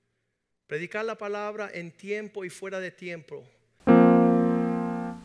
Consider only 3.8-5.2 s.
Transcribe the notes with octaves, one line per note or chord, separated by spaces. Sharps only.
F3 A#3 C4